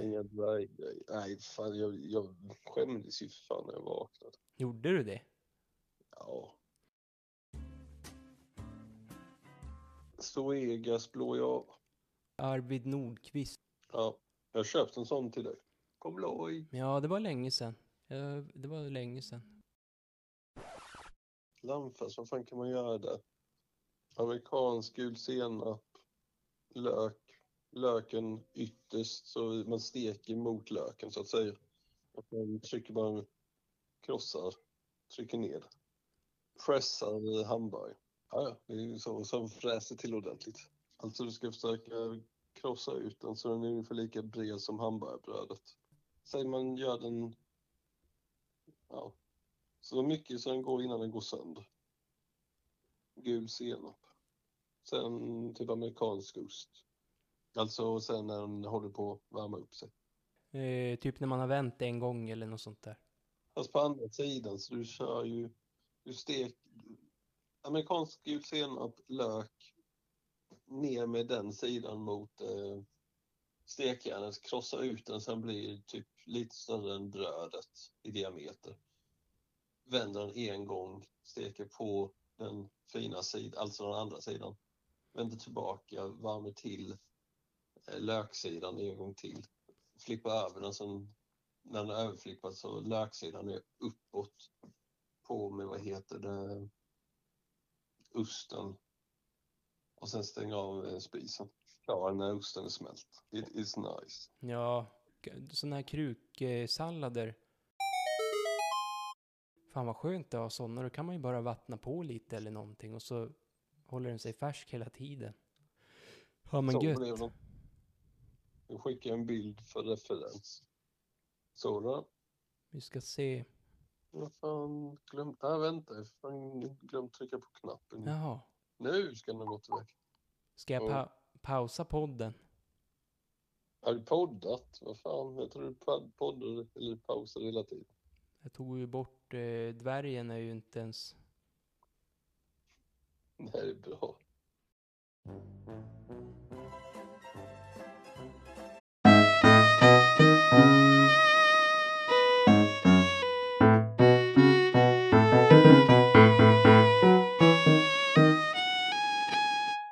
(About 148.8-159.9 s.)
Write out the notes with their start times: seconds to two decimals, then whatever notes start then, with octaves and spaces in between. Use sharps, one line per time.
149.05 G#2 E5
149.43 A2 D#5
149.81 B2 D#5
150.19 D#3 D#5
150.52 B2
150.57 C#3
152.09 B4
152.47 G#2 C#5
152.85 F#2 C#5
153.23 B4
153.61 A2
153.99 B2 F#4
154.36 C#3 F#4
154.74 B2 F#4
155.12 A2 A4
155.32 B2
155.50 D#3 B4
155.64 D#3
155.70 C#3
155.88 B2 B4
156.14 A2
156.39 A2
156.65 A2
157.02 F#3
157.40 E3 C#5
157.66 D#3
158.16 D#3 D#5
158.55 F#5
158.92 G#5
159.30 G#5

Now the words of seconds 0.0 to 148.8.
Inga dvärggrejer. Nej, fan jag, jag skämdes ju för fan när jag vaknade. gjorde du det? Ja. Stoegas blå jag. Arvid Nordqvist. Ja, jag har köpt en sån till dig. Kom loj. Ja, det var länge sedan. Det var länge sedan. Lammfärs, vad fan kan man göra där? Amerikansk gul senap, lök, löken ytterst så man steker mot löken så att säga. Och man trycker bara, krossar, trycker ner. Pressar hamburgare. Ja, ja, det är ju så. Sen fräser till ordentligt. Alltså du ska försöka krossa ut den så den är ungefär lika bred som hamburgerbrödet. Säg man gör den, ja, så mycket så den går innan den går sönder. Gul senap. Sen typ amerikansk ost. Alltså sen när den håller på att värma upp sig. Eh, typ när man har vänt en gång eller något sånt där. Fast på andra sidan så du kör ju, du stek amerikansk gul senap, lök, ner med den sidan mot eh, stekjärnet, krossa ut den, sen blir det typ lite större än brödet i diameter. Vänder den en gång, steker på den fina sidan, alltså den andra sidan. Vänder tillbaka, värmer till eh, löksidan en gång till. Flippar över den, sen när den är överflippad så löksidan är uppåt på med, vad heter det, osten. Och sen stänga av eh, spisen. Klar när osten är smält. It is nice. Ja, sådana här kruksallader. Fan vad skönt att ha sådana. Då kan man ju bara vattna på lite eller någonting och så håller den sig färsk hela tiden. Ja men Så gött. blev de. Jag skickar en bild för referens. Så då. Vi ska se. Vad fan, glömt, nej vänta, jag fan glömt trycka på knappen. Jaha. Nu ska den ha gått iväg. Ska jag Ja. pa pausa podden? Har du poddat? Vad fan, jag tror du pod- poddar eller pausar hela tiden. Jag tog ju bort eh, dvärgen är ju inte ens... Det här är bra.